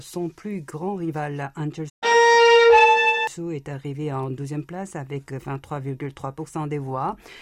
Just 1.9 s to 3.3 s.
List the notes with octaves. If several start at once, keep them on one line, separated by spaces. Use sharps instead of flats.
A#4
A5